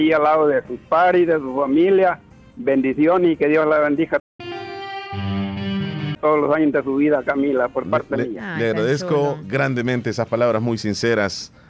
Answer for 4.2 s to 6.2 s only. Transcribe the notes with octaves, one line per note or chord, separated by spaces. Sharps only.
F4
G4
G2
G3
D#3
D3